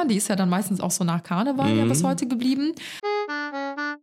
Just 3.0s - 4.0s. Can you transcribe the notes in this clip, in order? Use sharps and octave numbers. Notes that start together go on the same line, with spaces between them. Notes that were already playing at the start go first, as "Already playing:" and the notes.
G#4
D4
C#4
D4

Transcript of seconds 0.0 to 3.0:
Die ist ja dann meistens auch so nach Karneval ja Mhm. bis heute geblieben.